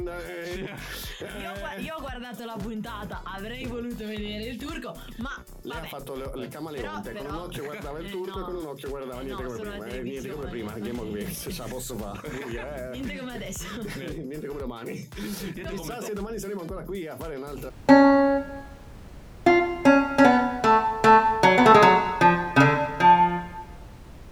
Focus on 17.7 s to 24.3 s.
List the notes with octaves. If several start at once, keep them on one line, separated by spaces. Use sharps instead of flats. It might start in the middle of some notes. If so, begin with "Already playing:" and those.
C#4
F4
C#4
C#4
B3
A3
A3
F#3
B3
A3
G#3
F#3
F3
C#3
D3
F3